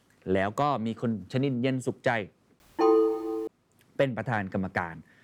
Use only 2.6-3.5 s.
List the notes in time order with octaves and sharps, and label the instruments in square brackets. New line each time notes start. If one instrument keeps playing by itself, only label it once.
[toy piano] E4 F4 A4 G5 C6 D#6